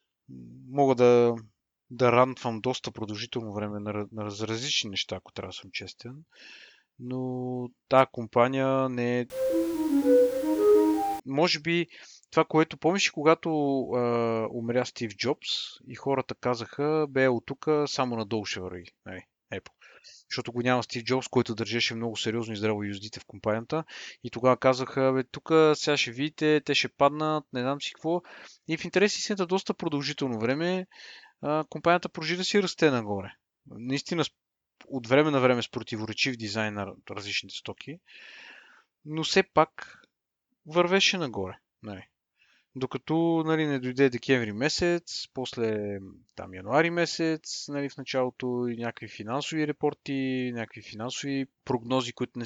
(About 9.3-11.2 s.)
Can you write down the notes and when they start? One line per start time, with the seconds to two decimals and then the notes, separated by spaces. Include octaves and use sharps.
9.31 C5
9.52 E4
9.73 D#4
9.89 C#4
10.04 B4
10.30 C5
10.42 D#4
10.57 G#4
10.73 D#4
10.96 G5